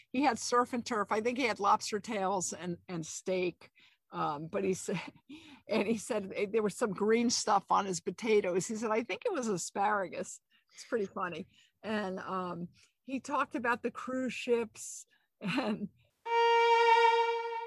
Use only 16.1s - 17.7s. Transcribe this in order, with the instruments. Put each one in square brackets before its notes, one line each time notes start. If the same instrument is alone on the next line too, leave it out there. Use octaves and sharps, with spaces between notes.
[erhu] A#4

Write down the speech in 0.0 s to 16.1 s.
He had surf and turf. I think he had lobster tails and and steak. Um, but he said, and he said there was some green stuff on his potatoes. He said, I think it was asparagus. It's pretty funny. And um, he talked about the cruise ships and